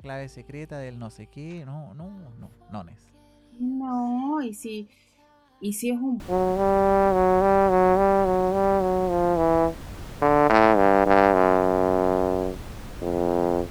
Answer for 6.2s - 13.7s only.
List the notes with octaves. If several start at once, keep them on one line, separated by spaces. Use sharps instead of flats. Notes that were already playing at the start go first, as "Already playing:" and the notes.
F#3
G3
F#3
G3
F#3
G3
F#3
G3
F#3
F3
E3
D3
A2
G2
G2
F#2
F2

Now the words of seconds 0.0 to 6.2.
clave secreta del no sé qué. No, no, no, no es. No, y si, y si es un